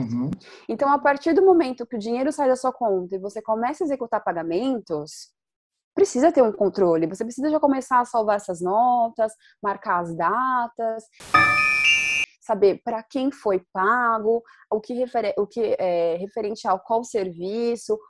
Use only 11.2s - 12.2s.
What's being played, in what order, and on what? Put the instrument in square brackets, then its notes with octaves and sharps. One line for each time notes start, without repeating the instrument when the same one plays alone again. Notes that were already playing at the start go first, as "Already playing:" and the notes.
[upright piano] D#6 A6 [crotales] D7
[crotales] D#7
D7 E7 F7